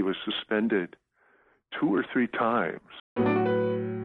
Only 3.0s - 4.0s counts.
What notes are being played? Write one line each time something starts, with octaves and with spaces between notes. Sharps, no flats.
A2 F#3 B3
D4
F#4
B4